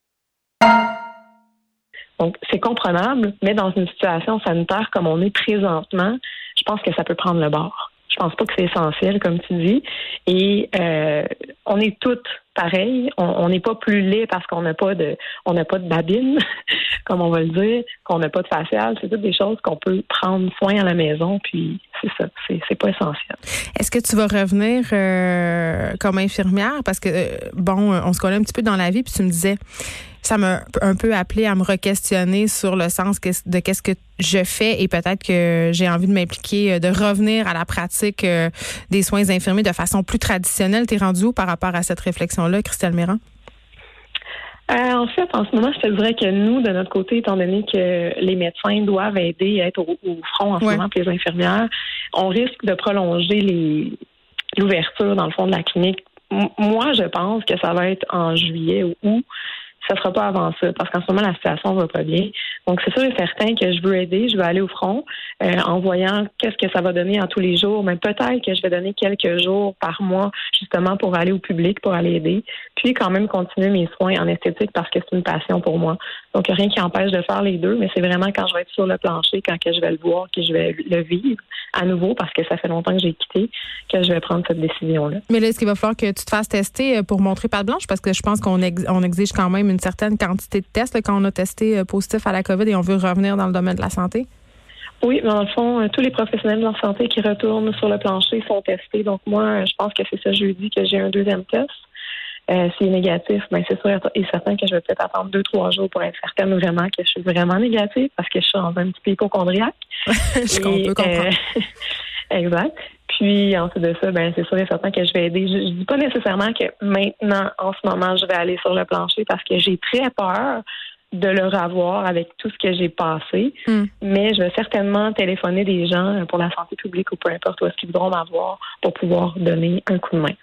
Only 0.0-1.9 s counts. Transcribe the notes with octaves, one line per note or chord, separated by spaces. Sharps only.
A3 F5 A#5 F6